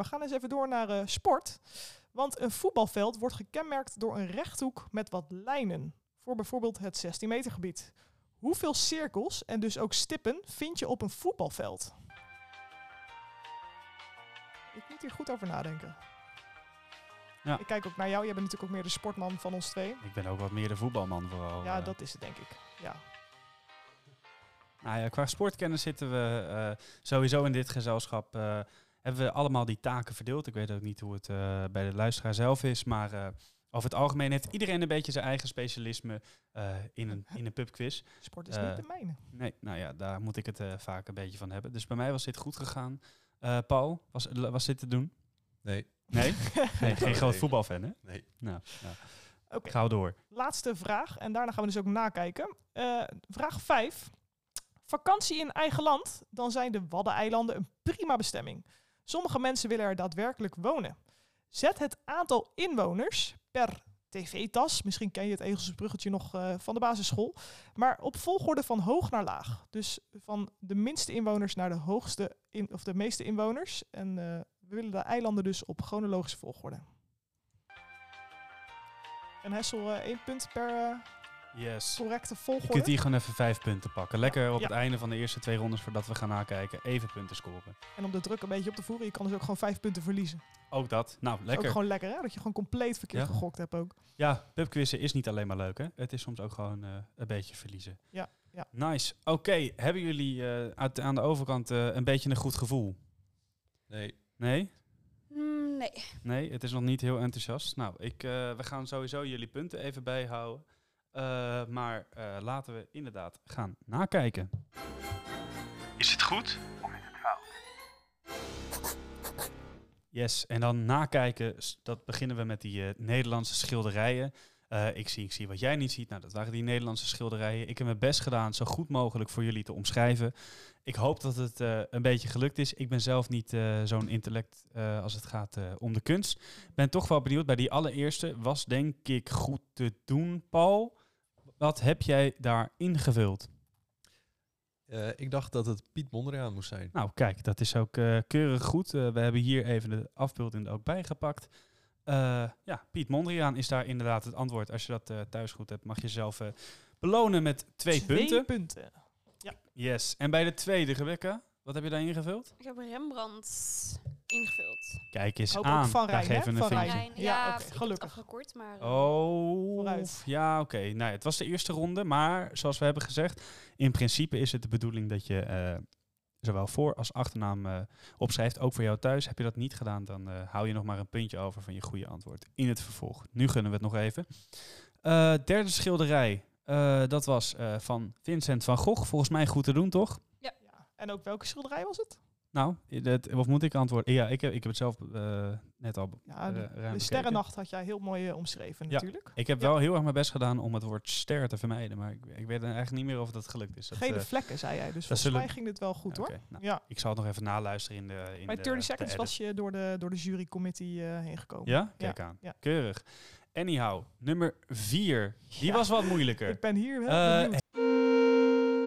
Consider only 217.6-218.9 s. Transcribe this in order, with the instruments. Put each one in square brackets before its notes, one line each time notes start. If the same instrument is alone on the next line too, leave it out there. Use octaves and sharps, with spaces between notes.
[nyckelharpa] C4 A#4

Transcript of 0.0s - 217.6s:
We gaan eens even door naar eh, sport. Want een voetbalveld wordt gekenmerkt door een rechthoek met wat lijnen. Voor bijvoorbeeld het 16 meter gebied. Hoeveel cirkels en dus ook stippen vind je op een voetbalveld? Ik moet hier goed over nadenken. Ja. Ik kijk ook naar jou. Jij bent natuurlijk ook meer de sportman van ons twee. Ik ben ook wat meer de voetbalman vooral. Ja, eh. dat is het denk ik. Ja. Nou ja, qua sportkennis zitten we eh, sowieso in dit gezelschap. eh, hebben we allemaal die taken verdeeld. Ik weet ook niet hoe het bij de luisteraar zelf is. Maar over het algemeen heeft iedereen een beetje zijn eigen specialisme eh, in, een, in een pubquiz. Sport is Eh, niet de mijne. Nee, nou ja, daar moet ik het eh, vaak een beetje van hebben. Dus bij mij was dit goed gegaan. Eh, Paul, was, was dit te doen? Nee, Nee? nee geen Nee. groot voetbalfan, hè? nee. Nou, nou Oké. gauw door. laatste vraag. En daarna gaan we dus ook nakijken. Eh, vraag 5. Vakantie in eigen land. Dan zijn de Waddeneilanden een prima bestemming. Sommige mensen willen er daadwerkelijk wonen. Zet het aantal inwoners tv-tas. Misschien ken je het Egelse bruggetje nog eh, van de basisschool. Maar op volgorde van hoog naar laag. Dus van de minste inwoners naar de hoogste of de meeste inwoners. En eh, we willen de eilanden dus op chronologische volgorde. En Hessel, eh, één punt per Yes. correcte Je volgorde. kunt hier gewoon even vijf punten pakken. Lekker op Ja. het einde van de eerste twee rondes, voordat we gaan nakijken, even punten scoren. En om de druk een beetje op te voeren, je kan dus ook gewoon vijf punten verliezen. Ook dat. Nou, Is lekker. Ook gewoon lekker, hè? Dat je gewoon compleet verkeerd Ja. gegokt hebt ook. Ja, pubquizzen is niet alleen maar leuk, hè? Het is soms ook gewoon eh, een beetje verliezen. Ja, ja. Nice. Oké, hebben jullie eh, uit- aan de overkant eh, een beetje een goed gevoel? Nee. Nee? Hmm, nee. Nee, het is nog niet heel enthousiast. Nou, ik, eh, we gaan sowieso jullie punten even bijhouden. Eh, maar eh, laten we inderdaad gaan nakijken. Is het goed of is het fout? Yes, en dan nakijken, dat beginnen we met die eh, Nederlandse schilderijen. Eh, ik, zie, ik zie wat jij niet ziet. Nou, dat waren die Nederlandse schilderijen. Ik heb mijn best gedaan zo goed mogelijk voor jullie te omschrijven. Ik hoop dat het eh, een beetje gelukt is. Ik ben zelf niet eh, zo'n intellect als het gaat om de kunst. Ben toch wel benieuwd. Bij die allereerste was denk ik goed te doen, Paul. Wat heb jij daar ingevuld? Ik dacht dat het Piet Mondriaan moest zijn. Nou, kijk, dat is ook keurig goed. We hebben hier even de afbeelding er ook bijgepakt. Eh ja, Piet Mondriaan is daar inderdaad het antwoord. Als je dat eh, thuis goed hebt, mag je jezelf eh, belonen met twee, punten. punten. Yes. En bij de tweede, Rebecca, wat heb je daar ingevuld? Ik heb Rembrandt ingevuld. Kijk eens Hoop ook aan. Van daar Rijn, hè? geven we een Van vinkje. Rijn. Ja, ja, gelukkig. afgekort, maar... Oh, Vooruit. ja, oké. Nou, ja, het was de eerste ronde, maar zoals we hebben gezegd, in principe is het de bedoeling dat je eh, zowel voor- als achternaam eh, opschrijft. Ook voor jou thuis. Heb je dat niet gedaan, dan eh, hou je nog maar een puntje over van je goede antwoord in het vervolg. Nu gunnen we het nog even. Eh, derde schilderij, eh, dat was eh, van Vincent van Gogh. Volgens mij goed te doen, toch? Ja. En ook welke schilderij was het? Nou, dat, of moet ik antwoorden? Ja, ik heb, ik heb het zelf eh, net al Ja, eh, de. Sterrennacht had jij heel mooi eh, omschreven Ja. natuurlijk. Ik heb Ja. wel heel erg mijn best gedaan om het woord ster te vermijden, maar ik, ik weet eigenlijk niet meer of dat gelukt is. Dat, Gele vlekken, zei jij. Dus volgens zullen- mij ging dit wel goed hoor. nou, Ja, Ik zal het nog even naluisteren in de in bij de, 30 de Seconds was je door de, door de jurycommittee heen gekomen. Ja? Kijk aan. ja. Keurig. Anyhow, nummer vier. Die Ja. was wat moeilijker. Ik ben hier wel benieuwd.